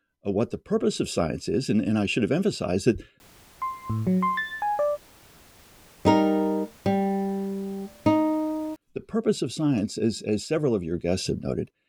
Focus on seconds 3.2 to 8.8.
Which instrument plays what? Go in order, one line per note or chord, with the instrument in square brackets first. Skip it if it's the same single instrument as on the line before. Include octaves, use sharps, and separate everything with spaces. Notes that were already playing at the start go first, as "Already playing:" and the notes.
[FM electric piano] C6
A2
F#3
C6
A6
G#5
D5
[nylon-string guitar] G3 D#4 A#4
G3
D#4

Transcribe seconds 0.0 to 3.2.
what the purpose of science is. And, and I should have emphasized that